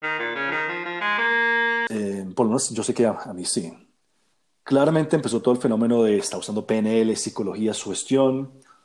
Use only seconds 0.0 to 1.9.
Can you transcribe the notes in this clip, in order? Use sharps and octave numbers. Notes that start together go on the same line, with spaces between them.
D#3
A#2
C#3
F3
D#3
F3
F3
G#3
A#3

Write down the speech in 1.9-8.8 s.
Eh, por lo menos yo sé que a, mí sí. Claramente empezó todo el fenómeno de estar usando PNL, psicología, sugestión.